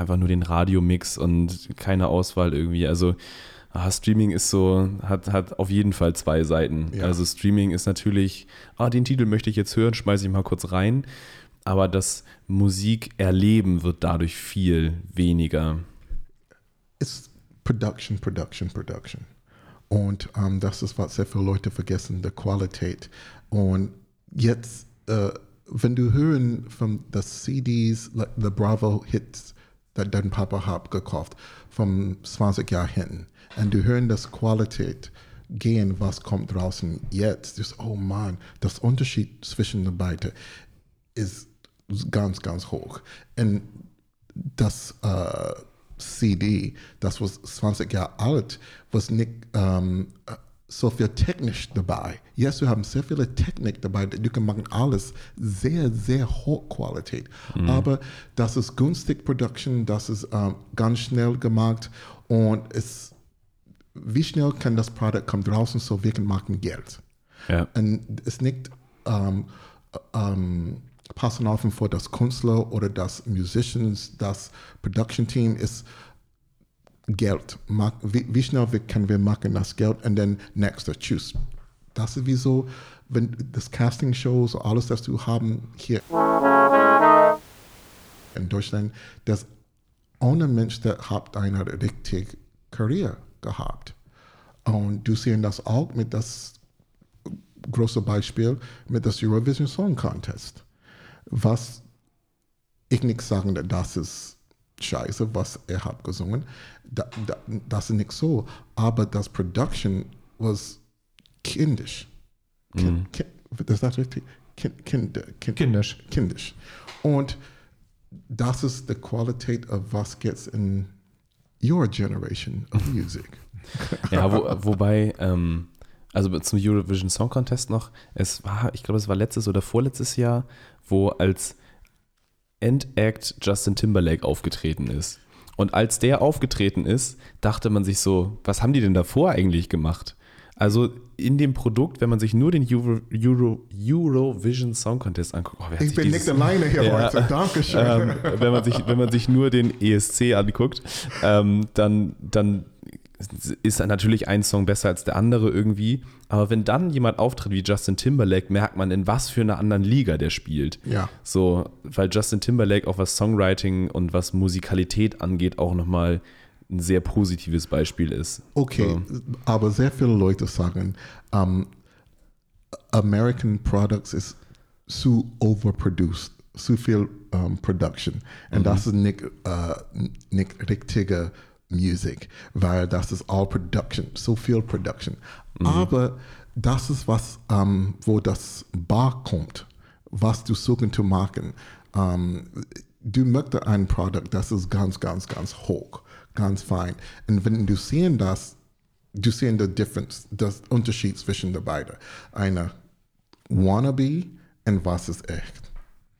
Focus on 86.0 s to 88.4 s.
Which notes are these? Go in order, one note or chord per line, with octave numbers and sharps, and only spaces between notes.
E3 A3 C#4
C#3 F#3 A3 C#4
A2 G#3 C#4
D#3 A3 D#4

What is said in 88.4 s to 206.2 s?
in Deutschland, das ohne Mensch, der hat eine richtige Karriere gehabt. Und du siehst das auch mit das große Beispiel mit das Eurovision Song Contest. Was ich nicht sagen, das ist scheiße, was er hat gesungen. Da, da, das ist nicht so. Aber das Production was kindisch. Kind, mhm. kind, ist das richtig? Kind, kind, kind, kindisch. Kindisch. Und das ist die Qualität of was gets in your generation of music. ja, wo, wobei, ähm, also zum Eurovision Song Contest noch, es war, ich glaube, es war letztes oder vorletztes Jahr, wo als Endact Justin Timberlake aufgetreten ist. Und als der aufgetreten ist, dachte man sich so, was haben die denn davor eigentlich gemacht? Also in dem Produkt, wenn man sich nur den Euro, Euro, Eurovision Song Contest anguckt. Oh, ich bin nicht alleine hier ja, heute, Dankeschön. Ähm, wenn, man sich, wenn man sich nur den ESC anguckt, ähm, dann, dann ist natürlich ein Song besser als der andere irgendwie. Aber wenn dann jemand auftritt wie Justin Timberlake, merkt man, in was für einer anderen Liga der spielt. Ja. So, weil Justin Timberlake auch was Songwriting und was Musikalität angeht, auch nochmal ein sehr positives Beispiel ist. Okay, so. aber sehr viele Leute sagen, um, American Products ist zu overproduced, zu viel um, Production. Und mhm. das ist nicht, uh, nicht richtige Music, weil das ist all Production, so viel Production. Mhm. Aber das ist was, ähm, wo das Bar kommt, was du suchen zu machen. Ähm, du möchtest ein Produkt, das ist ganz, ganz, ganz hoch, ganz fein. Und wenn du sehen das, du sehen die Difference, das Unterschied zwischen den beiden. Eine wannabe und was ist echt.